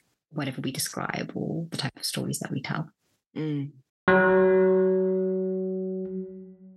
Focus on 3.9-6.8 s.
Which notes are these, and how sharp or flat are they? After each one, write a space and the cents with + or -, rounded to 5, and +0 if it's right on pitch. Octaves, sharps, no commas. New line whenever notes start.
F#3 +25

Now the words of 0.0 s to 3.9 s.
whatever we describe or the type of stories that we tell. Mm.